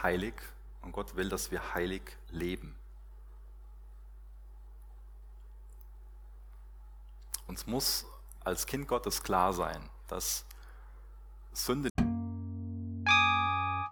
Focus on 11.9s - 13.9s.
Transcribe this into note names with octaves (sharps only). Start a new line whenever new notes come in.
F#2 A#3
G#5 D6 D#6